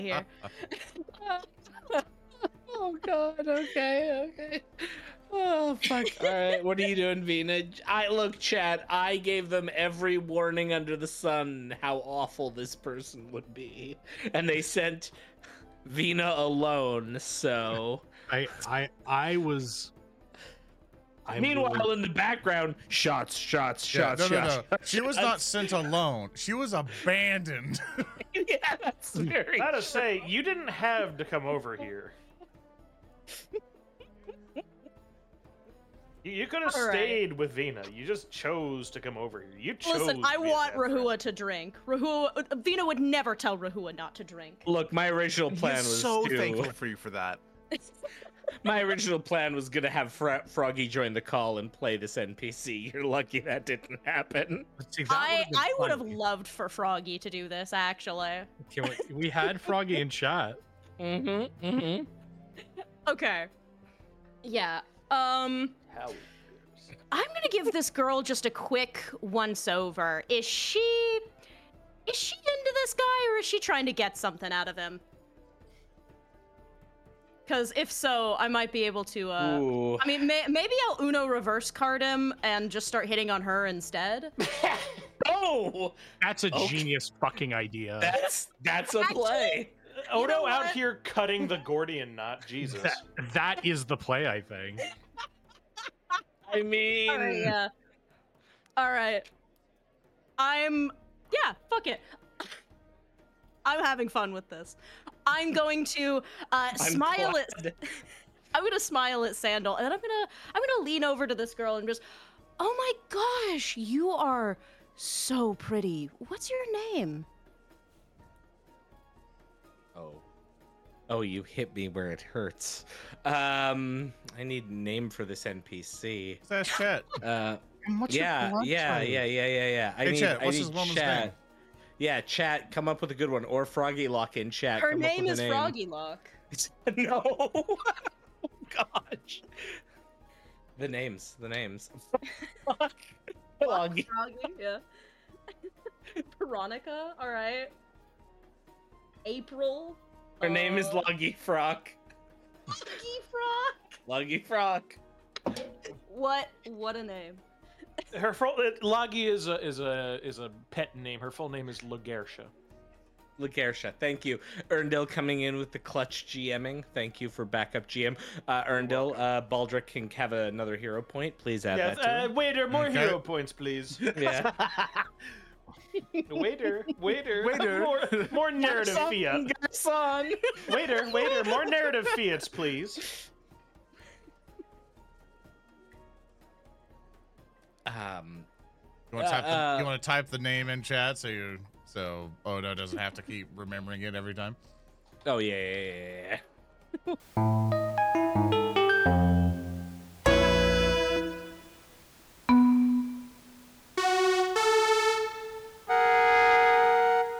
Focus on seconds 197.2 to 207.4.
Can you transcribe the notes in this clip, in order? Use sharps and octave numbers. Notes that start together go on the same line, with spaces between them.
A2
D#5
G#5
E4
G#2
A4
G4
G6
F2
A#1 F2 E4 B4 C#5
B3
F#4
A4
G#4 A#4 F#5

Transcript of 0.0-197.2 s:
here. Oh god. Okay. Okay. Oh fuck. All right. What are you doing, Vina? I look, chat. I gave them every warning under the sun how awful this person would be, and they sent Vina alone. So. I I I was I Meanwhile, was- in the background, shots, shots, Yeah, shots, no, no, shots. no. She was not sent alone. She was abandoned. yeah, that's very. gotta say, you didn't have to come over here. You, you could have All right. stayed with Vina. You just chose to come over here. You chose. Listen, I to want bad. Rahua to drink. Rahua, Vina would never tell Rahua not to drink. Look, my original plan He's was so to. thankful for you for that. My original plan was gonna have Fra- Froggy join the call and play this NPC. You're lucky that didn't happen. See, that I would've I would have loved for Froggy to do this. Actually, Can we, we had Froggy in chat. Mm-hmm. Mm-hmm. Okay. Yeah. Um, How? I'm gonna give this girl just a quick once over. Is she is she into this guy or is she trying to get something out of him? Because if so, I might be able to. Uh, Ooh. I mean, may- maybe I'll Uno reverse card him and just start hitting on her instead. Oh, That's a Okay. genius fucking idea. that's that's a play. Odo know out here cutting the Gordian knot. Jesus. That, that is the play, I think. I mean, All right, yeah. All right. I'm yeah, fuck it. I'm having fun with this. I'm going to uh, I'm smile at. I'm gonna smile at Sandal, and then I'm gonna I'm gonna lean over to this girl and just, oh my gosh, you are so pretty. What's your name? Oh, you hit me where it hurts. Um, I need a name for this NPC. That's chat. Uh, And what's yeah, yeah, yeah, yeah, yeah, yeah. I Hey, need, chat, I what's need this woman's chat. name? Yeah, chat. Come up with a good one, or Froggy Lock in chat. Her come up name with is name. Froggy Lock. no. oh, gosh. The names. The names. Fuck. Froggy. Froggy, yeah. Veronica, all right. April. Her name is uh, Loggy Frock. Froggy Frog. Loggy Frock. What? What a name. Her full uh, Lagi is a is a is a pet name. Her full name is Lagersha. Lagersha, thank you. Erndil coming in with the clutch GMing. Thank you for backup GM. Uh, Erndil, uh, Baldric can have another hero point. Please add Yes, that to uh, him. waiter, more Okay. hero points, please. Yeah. waiter, waiter, Waiter. more, more narrative Garçon, fiat. garçon. Waiter, waiter, more narrative fiats, please. Um, You want to type, the, Uh, you want to type the name in chat so you so Odo doesn't have to keep remembering it every time. oh yeah, yeah, yeah, yeah.